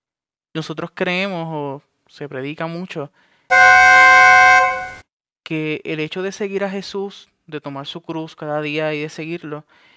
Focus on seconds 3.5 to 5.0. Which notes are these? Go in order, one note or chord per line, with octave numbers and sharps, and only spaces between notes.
C5 F#5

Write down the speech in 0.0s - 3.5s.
Nosotros creemos o se predica mucho